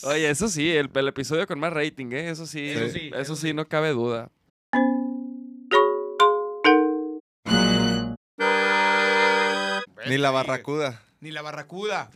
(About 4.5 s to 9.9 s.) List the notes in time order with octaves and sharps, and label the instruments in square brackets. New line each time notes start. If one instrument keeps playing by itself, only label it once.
[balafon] B3 C#4 C5
F#4 G#4 C#5 B5 C#6
G#4 F5 C6
D#4 A4 A#4 F#5
[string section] A#1 A#2 F#3 G#3 F#6
[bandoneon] G3 G6 [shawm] D4 [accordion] A#4 [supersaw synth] B4 D#6 G#6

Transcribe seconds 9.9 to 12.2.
Ni la barracuda. Ni la barracuda.